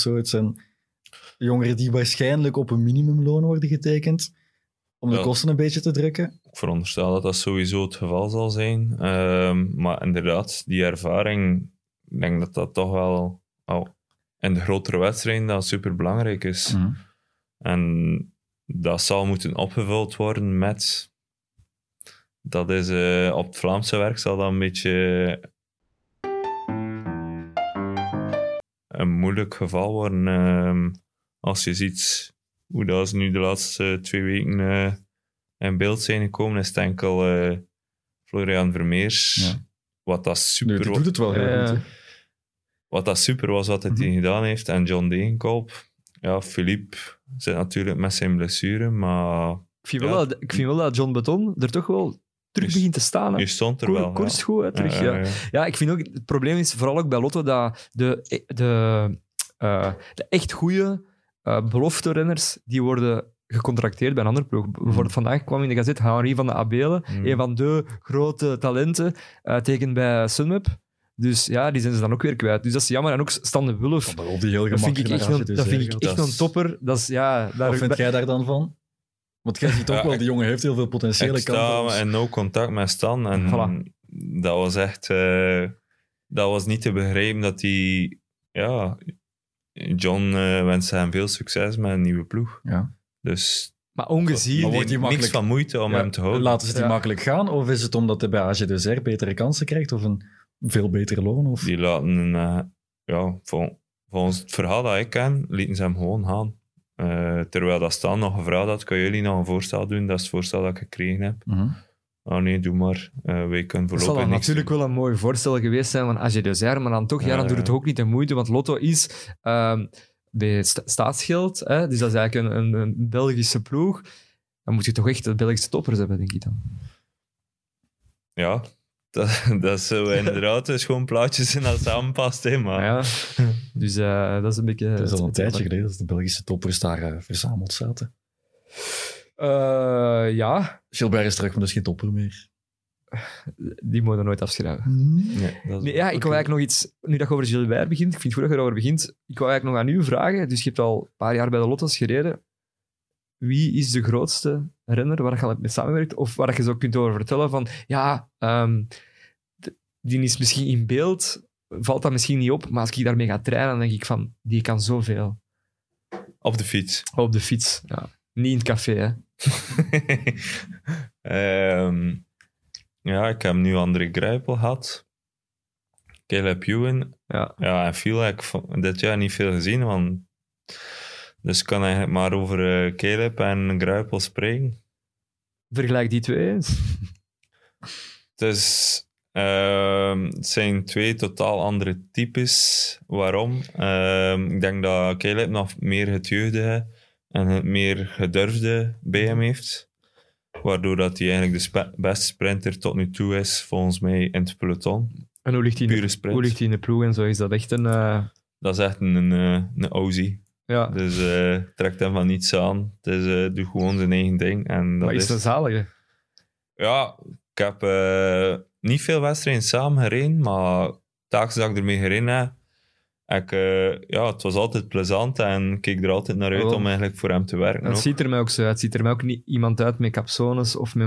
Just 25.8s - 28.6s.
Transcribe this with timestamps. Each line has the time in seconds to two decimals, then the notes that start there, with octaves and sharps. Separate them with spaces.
26.24 G4
26.44 A5
26.68 A2
27.06 E2
27.57 F5
27.75 G2
27.97 G5
28.13 G#1
28.33 D5